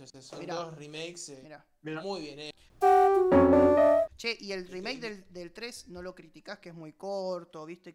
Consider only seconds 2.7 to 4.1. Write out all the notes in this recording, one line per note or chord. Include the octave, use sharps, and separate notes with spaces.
G4 F#5
F#4
F2 F#3 C#4
D4
D#5 E5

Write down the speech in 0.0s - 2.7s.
O sea, son Mirá. dos remakes eh, Mirá. Mira, muy bien hechos.